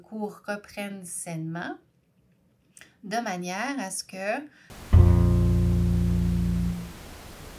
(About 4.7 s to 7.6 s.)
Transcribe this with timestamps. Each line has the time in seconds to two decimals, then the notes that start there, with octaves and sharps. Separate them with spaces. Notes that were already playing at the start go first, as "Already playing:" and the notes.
4.93 A#1 F2